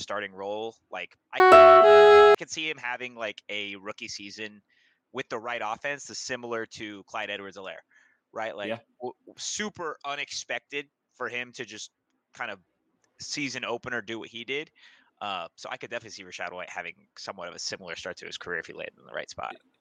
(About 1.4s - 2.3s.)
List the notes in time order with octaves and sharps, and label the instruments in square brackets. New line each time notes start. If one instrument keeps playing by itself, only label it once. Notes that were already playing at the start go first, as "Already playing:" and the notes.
Already playing: [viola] F#4 [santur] F#5
[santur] E5
[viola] G#4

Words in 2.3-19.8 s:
could see him having like a rookie season with the right offense, is similar to Clyde Edwards-Helaire, right? Like yeah. w- super unexpected for him to just kind of season opener do what he did. Uh, so I could definitely see Rachaad White having somewhat of a similar start to his career if he landed in the right spot.